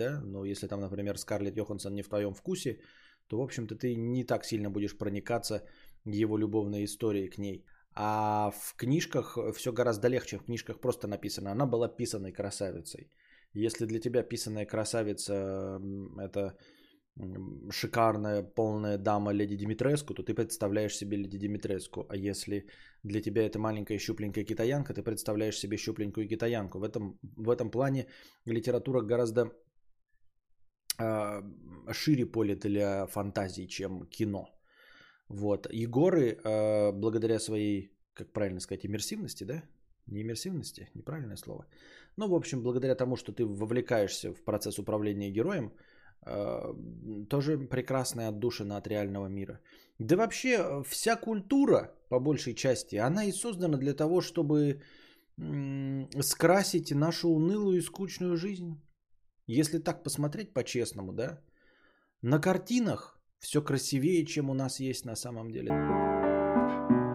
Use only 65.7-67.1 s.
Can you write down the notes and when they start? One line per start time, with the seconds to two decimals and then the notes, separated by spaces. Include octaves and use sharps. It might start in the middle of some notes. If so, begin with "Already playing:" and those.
Already playing: D2 D3
65.89 G3
66.23 D4
66.56 B3
66.90 B2